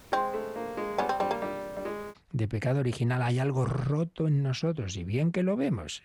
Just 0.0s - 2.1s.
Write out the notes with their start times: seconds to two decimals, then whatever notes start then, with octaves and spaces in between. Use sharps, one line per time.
0.12 G#3 C4
0.34 A3
0.56 A#3
0.77 G#3
0.98 G3 B3 C#4
1.09 C4
1.20 G3 C4
1.31 A#3
1.42 G3
1.77 G3
1.85 G#3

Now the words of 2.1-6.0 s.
de pecado original, hay algo roto en nosotros, y bien que lo vemos.